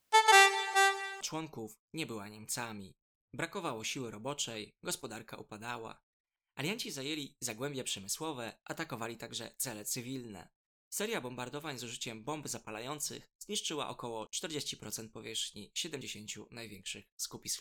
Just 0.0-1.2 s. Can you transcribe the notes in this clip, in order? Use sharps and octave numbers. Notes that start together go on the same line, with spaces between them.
A4
A4
G4
G4